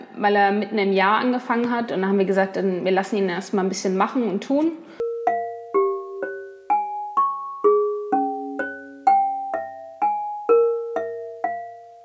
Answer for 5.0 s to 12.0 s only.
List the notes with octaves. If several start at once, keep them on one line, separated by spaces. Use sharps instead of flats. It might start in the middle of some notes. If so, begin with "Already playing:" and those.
Already playing: A#4
F5
G4
C#5
G#5
C#6
G#4
C#4
C#5
G5
E5
G#5
A#4
E5
F5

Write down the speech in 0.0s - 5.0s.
weil er mitten im Jahr angefangen hat. Und dann haben wir gesagt, dann, wir lassen ihn erstmal ein bisschen machen und tun.